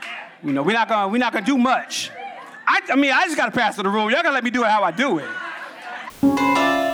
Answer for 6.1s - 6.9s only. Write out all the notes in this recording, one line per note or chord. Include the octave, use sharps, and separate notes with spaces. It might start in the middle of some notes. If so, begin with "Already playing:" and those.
C#4
B4 C5
F4 D5 E5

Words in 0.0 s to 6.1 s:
You know, we're not gonna we're not gonna do much. I, I mean, I just gotta pass the rule. Y'all gotta let me do it how I do it.